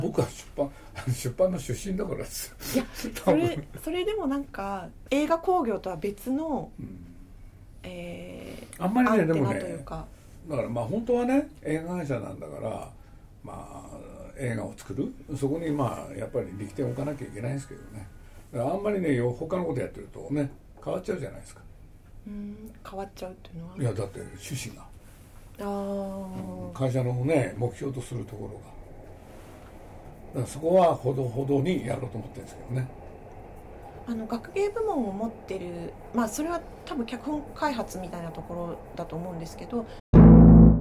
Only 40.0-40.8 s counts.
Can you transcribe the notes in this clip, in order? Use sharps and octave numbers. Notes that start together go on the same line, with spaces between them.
A#1 E3 A3 B3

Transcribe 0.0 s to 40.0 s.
僕は出版出版の出身だからです。いやそれそれでもなんか映画興行とは別の、うん、えー、あんまりねでもねだからまあ本当はね映画会社なんだからまあ映画を作る。そこにまあやっぱり力点を置かなきゃいけないんですけどね。あんまりね他のことやってるとね変わっちゃうじゃないですかうん変わっちゃうっていうのは？いやだって趣旨が。あ、会社のね目標とするところが。だからそこはほどほどにやろうと思ってるんですけどね。あの学芸部門を持ってるまあそれは多分脚本開発みたいなところだと思うんですけど